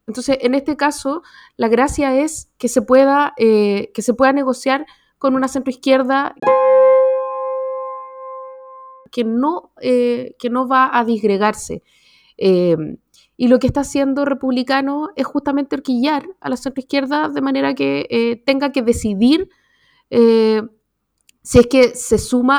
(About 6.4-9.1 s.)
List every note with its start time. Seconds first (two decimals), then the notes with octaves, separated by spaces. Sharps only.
6.42 C5 G#5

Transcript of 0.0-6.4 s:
Entonces, en este caso, la gracia es que se pueda, que se pueda negociar con una centroizquierda